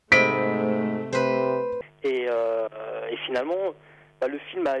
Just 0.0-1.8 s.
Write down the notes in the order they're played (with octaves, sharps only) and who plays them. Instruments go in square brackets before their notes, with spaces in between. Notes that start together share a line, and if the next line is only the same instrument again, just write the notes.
[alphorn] G#2 [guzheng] C3 D#5 B5 [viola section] A3 [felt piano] B6 D7
[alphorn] C3 [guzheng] B4 C5